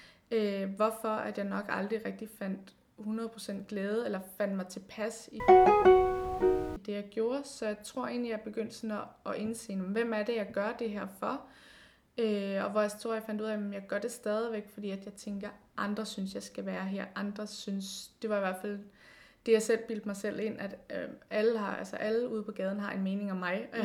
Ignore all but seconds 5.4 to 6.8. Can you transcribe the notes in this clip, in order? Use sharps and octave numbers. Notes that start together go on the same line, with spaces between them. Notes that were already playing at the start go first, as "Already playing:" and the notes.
Already playing: B4
F#4 F#5
G#4 G#5
F#4 F#5
D#4 F#4 A#4